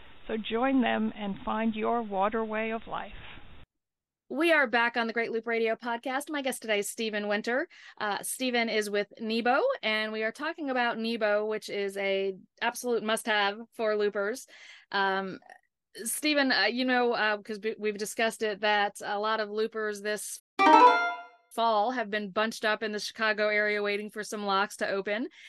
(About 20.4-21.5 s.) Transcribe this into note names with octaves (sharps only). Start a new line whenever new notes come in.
G4
D#4
A4
B4
F5